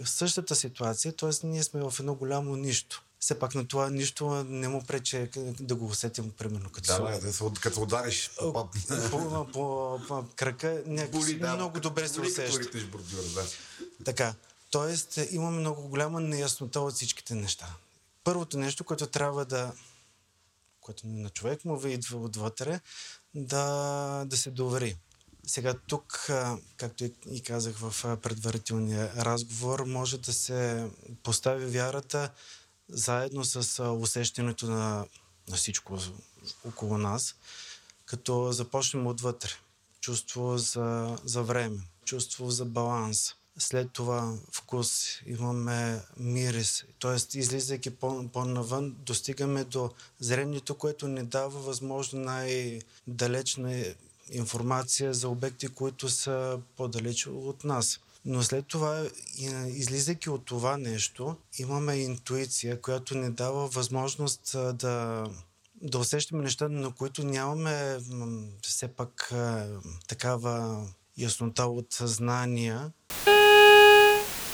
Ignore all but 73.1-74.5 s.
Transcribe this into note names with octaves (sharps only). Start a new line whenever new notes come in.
G#4